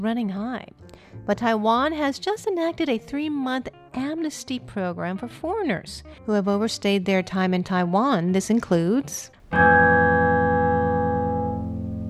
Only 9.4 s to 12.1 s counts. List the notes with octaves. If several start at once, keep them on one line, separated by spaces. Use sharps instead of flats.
F2 A2 E3 G6 G#6